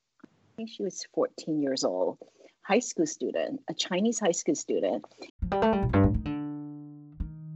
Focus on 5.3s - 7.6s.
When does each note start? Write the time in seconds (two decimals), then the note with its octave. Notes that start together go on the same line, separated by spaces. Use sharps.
5.42 F3
5.52 G3
5.62 A3
5.73 G3
5.83 A2
5.89 F2
5.93 G2
6.04 A2
6.14 D#3
6.25 D3
7.20 D#3